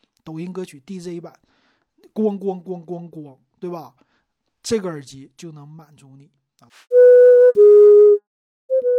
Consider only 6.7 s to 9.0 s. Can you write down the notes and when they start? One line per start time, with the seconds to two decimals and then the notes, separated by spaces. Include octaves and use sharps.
6.92 B4
7.56 G#4
8.70 C5
8.83 B4